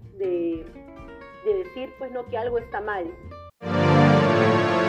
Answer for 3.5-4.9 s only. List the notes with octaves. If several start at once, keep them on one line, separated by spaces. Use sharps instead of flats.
G2 D3 F3 A#3 D5
A2 F3 A3 C#5